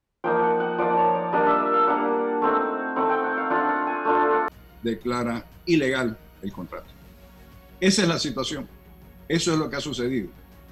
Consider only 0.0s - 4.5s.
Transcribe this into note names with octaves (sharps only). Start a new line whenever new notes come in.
F3 A#3 D#4 G5
F#5
F#5
F3 A#3 D#4 D5
C#5
D5
G3 A#3 D4 D#5
E5
E5
F5
G3 A#3 D4 F#5
A3 C4 D#4
A3 C4 D#4 F#5
G5
F#5
F5
A3 D4 F4 F#5
F#5
G#5
A3 D4 F4
F#5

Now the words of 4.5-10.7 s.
declara ilegal el contrato. Esa es la situación. Eso es lo que ha sucedido.